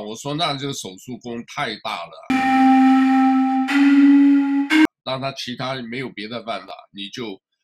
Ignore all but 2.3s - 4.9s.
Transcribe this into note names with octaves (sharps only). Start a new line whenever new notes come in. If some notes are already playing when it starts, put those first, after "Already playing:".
Already playing: C4
C#4
D#4